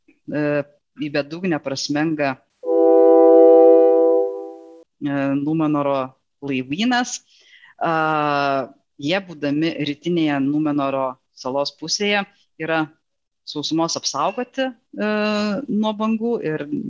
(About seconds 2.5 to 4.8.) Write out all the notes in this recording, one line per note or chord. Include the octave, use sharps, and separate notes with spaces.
E4 G4 B4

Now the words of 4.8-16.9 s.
Numenoro laivynas, jie, būdami rytinėje Numenoro salos pusėje, yra sausumos apsaugoti uh, nuo bangų ir